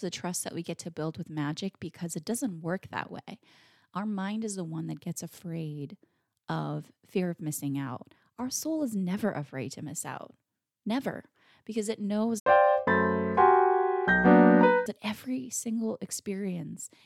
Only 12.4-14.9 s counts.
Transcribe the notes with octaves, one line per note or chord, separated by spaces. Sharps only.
C5 D5 F5 G5
F#2 A3 C5 B5 A6
F#4 G4 A#4 G#5 C6
B1 G6 A#6
F#3 A#3 B3 D4
B4 A#5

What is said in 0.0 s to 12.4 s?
the trust that we get to build with magic because it doesn't work that way. Our mind is the one that gets afraid of fear of missing out. Our soul is never afraid to miss out. Never because it knows